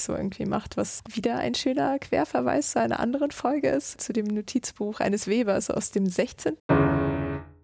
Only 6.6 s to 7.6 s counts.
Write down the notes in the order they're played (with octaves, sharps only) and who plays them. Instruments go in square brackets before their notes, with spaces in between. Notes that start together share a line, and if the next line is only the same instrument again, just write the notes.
[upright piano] G1 E2 C#3